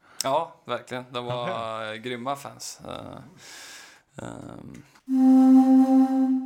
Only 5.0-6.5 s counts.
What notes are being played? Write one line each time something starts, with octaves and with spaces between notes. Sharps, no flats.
C4